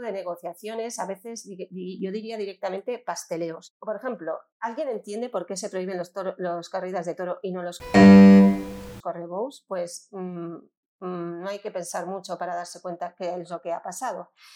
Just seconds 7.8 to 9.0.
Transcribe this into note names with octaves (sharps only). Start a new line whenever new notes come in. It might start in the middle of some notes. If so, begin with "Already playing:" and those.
Already playing: B4
G2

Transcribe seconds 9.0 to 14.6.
correbous? Pues mm, mm, no hay que pensar mucho para darse cuenta qué es lo que ha pasado.